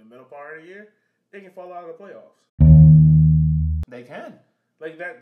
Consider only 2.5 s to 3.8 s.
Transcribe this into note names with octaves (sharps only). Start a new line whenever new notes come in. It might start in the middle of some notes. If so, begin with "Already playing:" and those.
D#2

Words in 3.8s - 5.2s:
they can Like that.